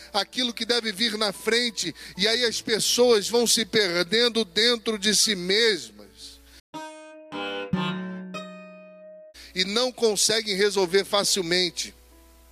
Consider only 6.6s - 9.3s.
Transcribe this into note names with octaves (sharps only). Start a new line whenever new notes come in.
D#4
G2 A#3
D#3 F3 F#3
A2
D#5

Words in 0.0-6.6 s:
aquilo que deve vir na frente, e aí as pessoas vão se perdendo dentro de si mesmas